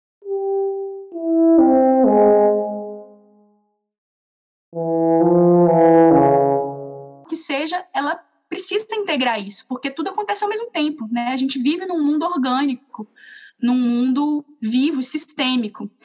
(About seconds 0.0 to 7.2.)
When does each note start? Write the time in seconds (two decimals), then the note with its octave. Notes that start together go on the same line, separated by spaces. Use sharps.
0.24 G4
1.14 E4
1.59 C4
2.05 G#3
4.75 E3
5.20 F3
5.66 E3
6.11 C#3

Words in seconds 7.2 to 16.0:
que seja, ela precisa integrar isso, porque tudo acontece ao mesmo tempo, né? A gente vive num mundo orgânico, num mundo vivo e sistêmico.